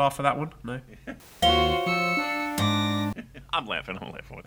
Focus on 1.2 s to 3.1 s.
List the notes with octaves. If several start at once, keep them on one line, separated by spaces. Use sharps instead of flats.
D#2 F4 F#4 C5 C#5 F5 G7
F3 E6 C#7
D4
G#2 D6 A#6